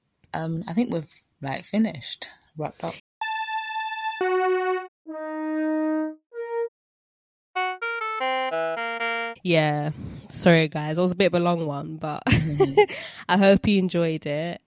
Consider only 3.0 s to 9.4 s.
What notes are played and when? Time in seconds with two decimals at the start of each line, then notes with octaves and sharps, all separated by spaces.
3.21 A5
4.21 F#4
5.09 D#4
6.34 A#4
7.56 F#4
7.82 A#4
8.01 A4
8.20 C4
8.51 E3
8.76 A#3
9.00 A#3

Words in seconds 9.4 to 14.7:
yeah. Sorry, guys, it was a bit of a long one, but I hope you enjoyed it.